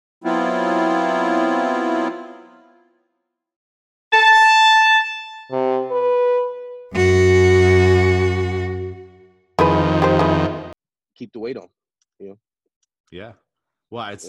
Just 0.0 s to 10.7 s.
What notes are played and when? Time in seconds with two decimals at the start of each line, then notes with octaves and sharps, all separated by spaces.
0.24 F#3 B3 C4 E4 F4
4.13 A5
5.51 C3
5.91 B4
6.94 F#2 F#4
9.59 F2 D#3 G#3 E4 B4
10.02 G4 C5
10.19 G#3 B3 E4